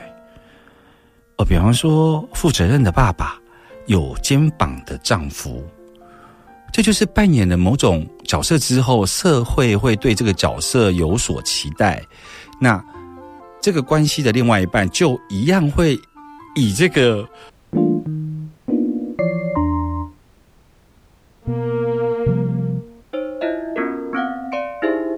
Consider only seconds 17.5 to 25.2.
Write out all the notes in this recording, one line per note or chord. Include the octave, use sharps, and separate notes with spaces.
E3 G3 A3 A#3 D4 F4
D#3
A#3 B3 D4 D#4 F4
E3 F3 C#5 D5 C7
E2 D4 A#5 C6
B2 A#3
C3 F3 G3
D#4 C5 C#5
E4 F4 D#5 E5
B3 C#4 F4 F#4 A4 A#4
B3 C4 F5 F#5
D5 F5 C6 C#7 D7
D#4 E4 G4 G#4 C5 E5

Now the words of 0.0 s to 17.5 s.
哎，哦，比方说，负责任的爸爸，有肩膀的丈夫，这就是扮演了某种角色之后，社会会对这个角色有所期待。那这个关系的另外一半，就一样会以这个